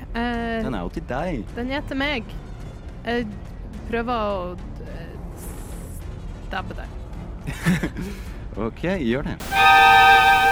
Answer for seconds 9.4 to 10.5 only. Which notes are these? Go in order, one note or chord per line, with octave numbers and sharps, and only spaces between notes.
A#4 G5 A5 D#6